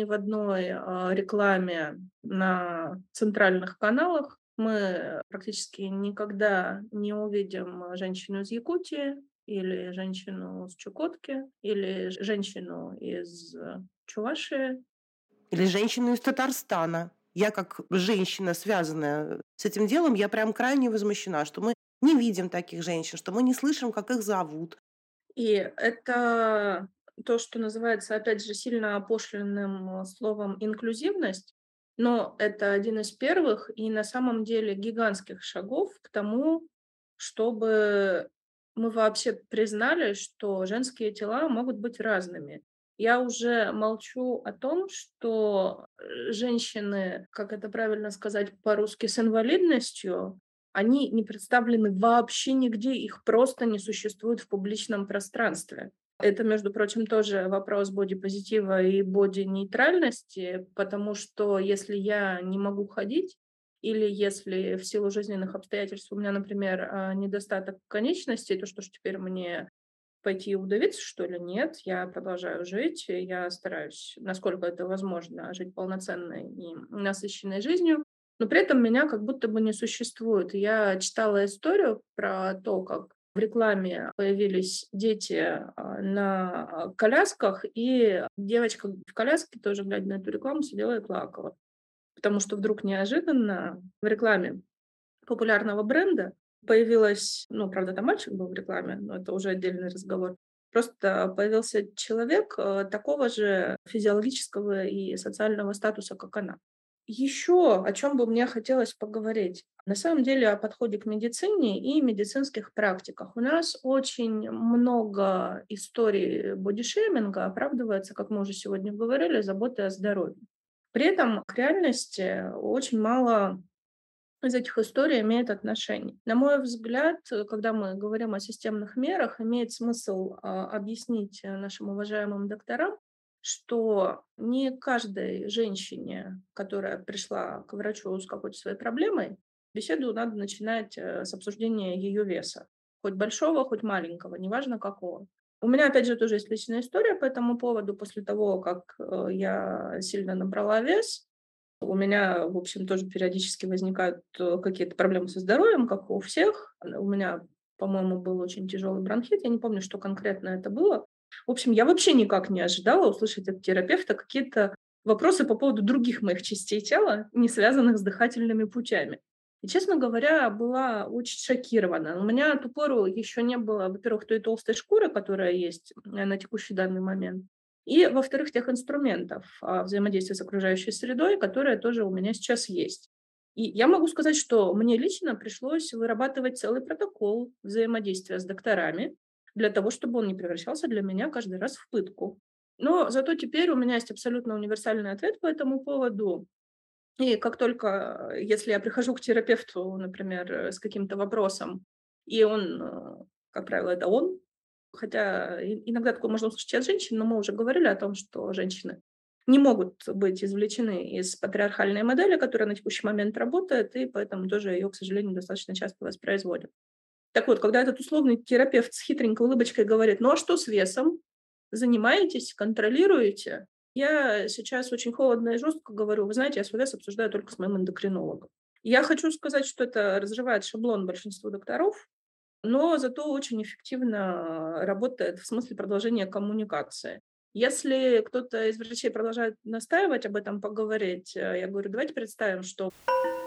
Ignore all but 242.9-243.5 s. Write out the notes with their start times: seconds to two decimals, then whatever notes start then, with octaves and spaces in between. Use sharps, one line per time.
243.08 C5 B5
243.24 E4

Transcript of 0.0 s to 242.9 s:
в одной а, рекламе на центральных каналах мы практически никогда не увидим женщину из Якутии или женщину с Чукотки или женщину из Чувашии. Или женщину из Татарстана я как женщина, связанная с этим делом, я прям крайне возмущена, что мы не видим таких женщин, что мы не слышим, как их зовут. И это то, что называется, опять же, сильно опошленным словом инклюзивность, но это один из первых и на самом деле гигантских шагов к тому, чтобы мы вообще признали, что женские тела могут быть разными. Я уже молчу о том, что э, женщины, как это правильно сказать по-русски, с инвалидностью, они не представлены вообще нигде, их просто не существует в публичном пространстве. Это, между прочим, тоже вопрос бодипозитива и боди-нейтральности, потому что если я не могу ходить, или если в силу жизненных обстоятельств у меня, например, а, недостаток конечностей, то что ж теперь мне пойти удавиться, что ли? Нет, я продолжаю жить, я стараюсь, насколько это возможно, жить полноценной и насыщенной жизнью, но при этом меня как будто бы не существует. Я читала историю про то, как в рекламе появились дети а, на колясках, и девочка в коляске, тоже глядя на эту рекламу, сидела и плакала. Потому что вдруг неожиданно в рекламе популярного бренда появилась, ну, правда, там мальчик был в рекламе, но это уже отдельный разговор. Просто появился человек э, такого же физиологического и социального статуса, как она. Еще о чем бы мне хотелось поговорить. На самом деле о подходе к медицине и медицинских практиках. У нас очень много историй бодишейминга оправдывается, как мы уже сегодня говорили, заботой о здоровье. При этом к реальности очень мало из этих историй имеет отношение. На мой взгляд, когда мы говорим о системных мерах, имеет смысл а, объяснить нашим уважаемым докторам, что не каждой женщине, которая пришла к врачу с какой-то своей проблемой, беседу надо начинать э, с обсуждения ее веса. Хоть большого, хоть маленького, неважно какого. У меня, опять же, тоже есть личная история по этому поводу. После того, как э, я сильно набрала вес, у меня, в общем, тоже периодически возникают э, какие-то проблемы со здоровьем, как у всех. У меня, по-моему, был очень тяжелый бронхит. Я не помню, что конкретно это было. В общем, я вообще никак не ожидала услышать от терапевта какие-то вопросы по поводу других моих частей тела, не связанных с дыхательными путями. И, честно говоря, была очень шокирована. У меня от упору еще не было, во-первых, той толстой шкуры, которая есть э, на текущий данный момент, и, во-вторых, тех инструментов а, взаимодействия с окружающей средой, которые тоже у меня сейчас есть. И я могу сказать, что мне лично пришлось вырабатывать целый протокол взаимодействия с докторами для того, чтобы он не превращался для меня каждый раз в пытку. Но зато теперь у меня есть абсолютно универсальный ответ по этому поводу. И как только, если я прихожу к терапевту, например, с каким-то вопросом, и он, э, как правило, это он, хотя иногда такое можно услышать от женщин, но мы уже говорили о том, что женщины не могут быть извлечены из патриархальной модели, которая на текущий момент работает, и поэтому тоже ее, к сожалению, достаточно часто воспроизводят. Так вот, когда этот условный терапевт с хитренькой улыбочкой говорит, ну а что с весом? Занимаетесь, контролируете? Я сейчас очень холодно и жестко говорю, вы знаете, я свой вес обсуждаю только с моим эндокринологом. Я хочу сказать, что это разрывает шаблон большинству докторов, но зато очень эффективно работает в смысле продолжения коммуникации. Если кто-то из врачей продолжает настаивать об этом поговорить, э, я говорю, давайте представим, что